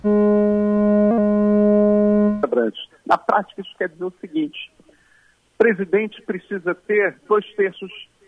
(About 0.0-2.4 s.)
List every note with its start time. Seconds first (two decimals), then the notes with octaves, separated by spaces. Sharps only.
0.04 G#3
1.11 A#3
1.18 G#3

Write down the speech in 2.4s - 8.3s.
Abrantes. Na prática, isso quer dizer o seguinte: o presidente precisa ter dois terços,